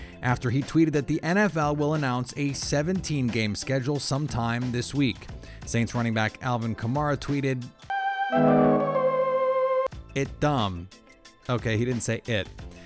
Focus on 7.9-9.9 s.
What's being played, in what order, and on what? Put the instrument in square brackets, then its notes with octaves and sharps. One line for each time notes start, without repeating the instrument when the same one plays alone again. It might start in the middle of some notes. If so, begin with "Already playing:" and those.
Already playing: [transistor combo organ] G5
[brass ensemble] D#3 G#3 B3 [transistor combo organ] E5
[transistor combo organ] D5
C#5
C#5
C5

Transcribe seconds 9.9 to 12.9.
It dumb. Okay, he didn't say it.